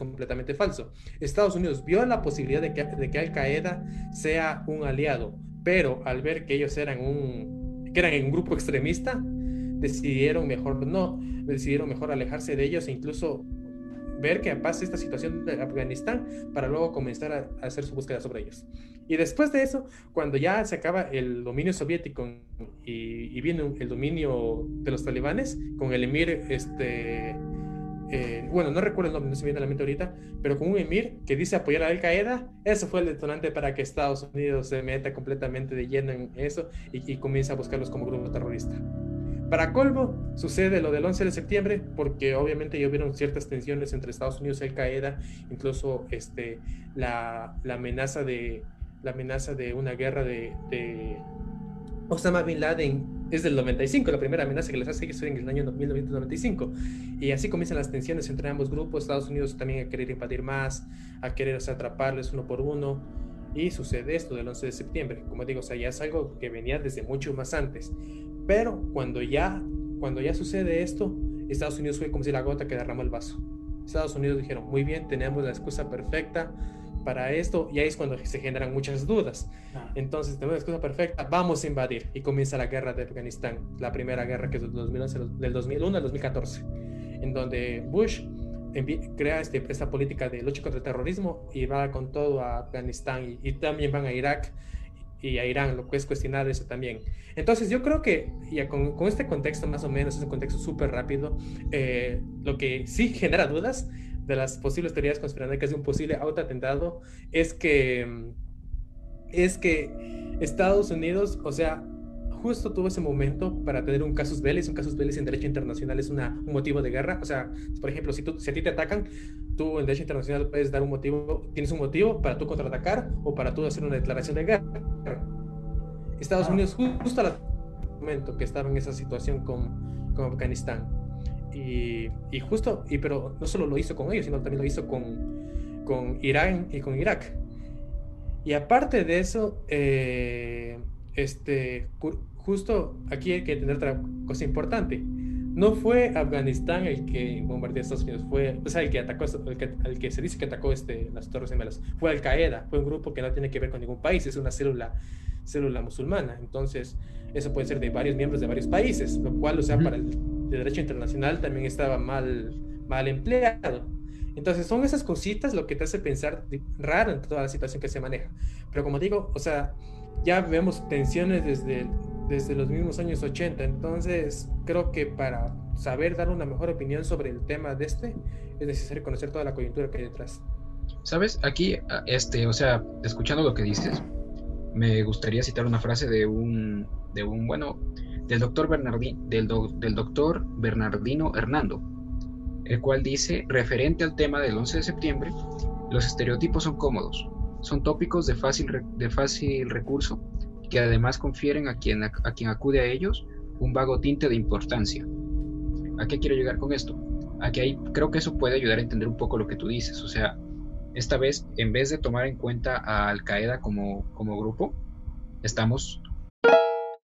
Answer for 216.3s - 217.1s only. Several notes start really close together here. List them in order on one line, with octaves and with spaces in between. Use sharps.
A#4 G#5 E5